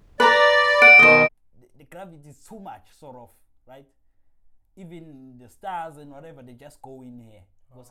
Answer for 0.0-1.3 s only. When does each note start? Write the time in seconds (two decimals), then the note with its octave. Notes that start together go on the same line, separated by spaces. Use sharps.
0.20 B4 D5 A#5
0.82 F#5 D7
0.99 B2 D#3 C5 D#5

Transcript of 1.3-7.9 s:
the, the gravity is too much sort of right even the stars and whatever they just go in here because